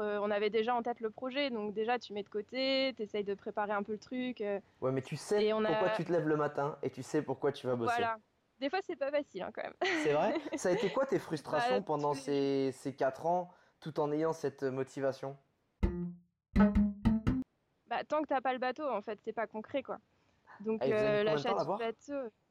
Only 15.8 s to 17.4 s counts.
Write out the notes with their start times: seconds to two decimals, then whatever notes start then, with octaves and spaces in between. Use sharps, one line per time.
15.83 F3
16.56 G3
16.59 G#3
16.75 G#3
17.05 A3
17.27 C4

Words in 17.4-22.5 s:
Bah, tant que t'as pas le bateau, en fait, c'est pas concret, quoi. Donc, Ah, euh, l'achat du bateau,